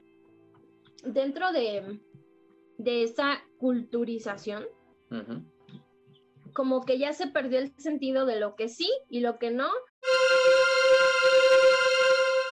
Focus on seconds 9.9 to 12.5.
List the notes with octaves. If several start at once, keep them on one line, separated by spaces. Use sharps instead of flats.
C5 F6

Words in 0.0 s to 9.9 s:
dentro de, esa culturización, como que ya se perdió el sentido de lo que sí y lo que no,